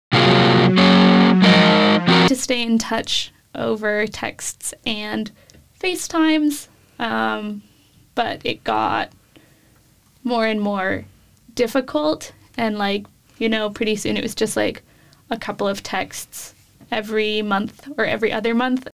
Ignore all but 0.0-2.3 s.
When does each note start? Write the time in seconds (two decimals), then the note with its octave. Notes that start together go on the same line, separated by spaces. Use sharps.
0.13 C3 F3 F#3 A#3 F4 G#4
0.77 A#3 C#4 G#4 C#5
1.42 F3 G#3 D#4 A#4 D#5
2.08 F3 C4 F#4 A#4